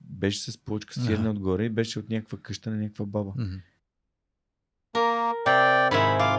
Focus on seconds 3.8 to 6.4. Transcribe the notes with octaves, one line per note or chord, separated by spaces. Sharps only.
A#3 A#4
C3 D5 G5
G#2 D#3 E4 B5
F4 F5 D6